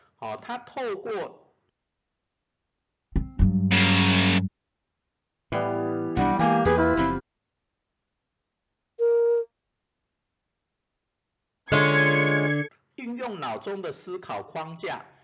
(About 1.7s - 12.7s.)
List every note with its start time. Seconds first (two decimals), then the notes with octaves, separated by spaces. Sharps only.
3.16 C4
3.39 G2 F#3
3.71 F#2 C#3
5.52 A2 E3 G3 B3
6.17 B1 G3 C4 D4 F#5
6.39 E3 G#3 A#3 G4 G#5
6.65 E2 A#3 G#4 B4
6.78 E4 F4
6.97 F#1 F3 C4 B5
8.99 A#4
11.72 D3 G#3 C#4 F4 G#6 C#7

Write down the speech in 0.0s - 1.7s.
好，他透过